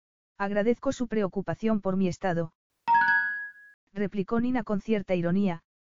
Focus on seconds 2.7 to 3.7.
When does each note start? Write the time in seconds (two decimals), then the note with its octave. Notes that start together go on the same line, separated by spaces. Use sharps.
2.88 A#5
2.94 G#6
3.01 F#6
3.08 G#6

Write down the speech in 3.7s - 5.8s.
replicó Nina con cierta ironía,